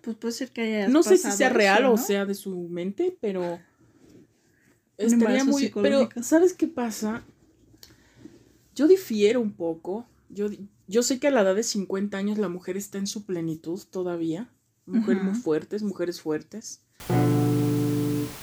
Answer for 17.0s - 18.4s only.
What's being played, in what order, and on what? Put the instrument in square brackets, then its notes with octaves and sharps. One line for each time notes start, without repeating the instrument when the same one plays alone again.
[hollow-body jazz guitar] B2 D3 [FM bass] F3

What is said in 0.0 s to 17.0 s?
Pues puede ser que haya. No sé si sea real eso, o sea de su mente, pero estaría muy. Pero. ¿sabes qué pasa? Yo difiero un poco. Yo, yo sé que a la edad de 50 años la mujer está en su plenitud todavía. Mujeres muy fuertes, mujeres fuertes.